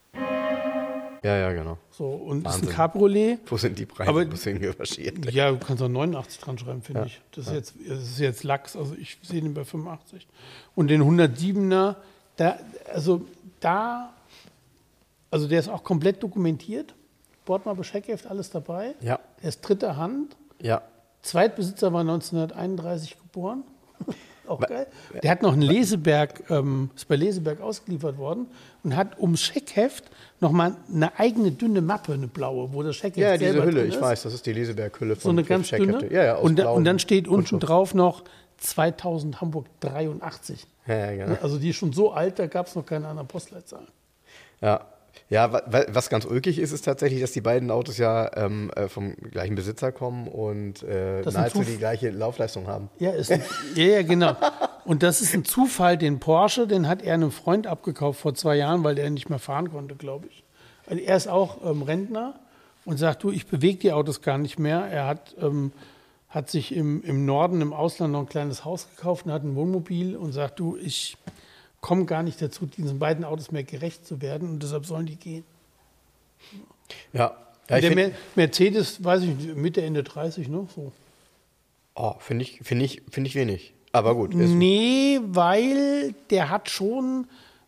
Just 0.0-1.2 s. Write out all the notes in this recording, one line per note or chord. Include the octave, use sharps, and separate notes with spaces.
C4 C#4 D#5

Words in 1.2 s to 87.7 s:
Ja, ja, genau. So, und es ist Wahnsinn. ein Cabriolet. Wo sind die Preise Aber- bisschen recherchiert? Ja, du kannst auch 89 dran schreiben, finde ich. Das ist, jetzt, das ist jetzt Lachs, also ich sehe den bei 85. Und den 107er, da, also da, also der ist auch komplett dokumentiert. Bordmappe, Scheckheft, alles dabei. Ja, Er ist dritter Hand. ja. Zweitbesitzer war 1931 geboren. Auch geil. Der hat noch einen Leseberg, ähm, ist bei Leseberg ausgeliefert worden und hat ums Scheckheft nochmal eine eigene dünne Mappe, eine blaue, wo das Scheckheft Ja, diese Hülle, ich weiß, das ist die Leseberg-Hülle So von eine ganz dünne. Ja, ja, aus und, da, und dann steht unten drauf noch 2000 Hamburg 83. Ja, ja, genau. Also die ist schon so alt, da gab es noch keine anderen Postleitzahlen. Ja. Ja, wa- wa- was ganz ulkig ist, ist tatsächlich, dass die beiden Autos ja ähm, äh, vom gleichen Besitzer kommen und äh, nahezu die gleiche Laufleistung haben. Ja, ist ein, ja, ja, genau. Und das ist ein Zufall, den Porsche, den hat er einem Freund abgekauft vor zwei Jahren, weil der nicht mehr fahren konnte, glaube ich. Also er ist auch ähm, Rentner und sagt, du, ich bewege die Autos gar nicht mehr. Er hat, ähm, hat sich im, im Norden, im Ausland noch ein kleines Haus gekauft und hat ein Wohnmobil und sagt, du, ich komme gar nicht dazu, diesen beiden Autos mehr gerecht zu werden und deshalb sollen die gehen. Ja. ja der find- Mer Mercedes, weiß ich nicht, Mitte, Ende 30, ne? So. oh, finde ich, finde ich, finde ich wenig. Aber gut. Nee, weil der hat schon,